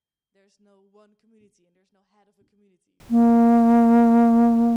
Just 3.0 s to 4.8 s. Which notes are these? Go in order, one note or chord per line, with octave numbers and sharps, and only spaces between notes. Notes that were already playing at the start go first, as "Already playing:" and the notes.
A#3